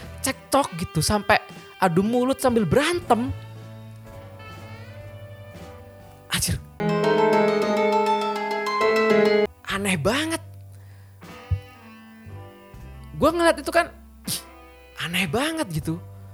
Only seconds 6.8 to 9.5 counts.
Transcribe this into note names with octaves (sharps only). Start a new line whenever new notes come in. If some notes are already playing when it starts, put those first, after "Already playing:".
Already playing: E3 G#3
C5
A3 D#4
A4
G#3 A4
D#5
G#3 D#5
A4
A4
A5
E5
G#4
G#4
C6
A3 E5
E5
G#3 G#4
G#4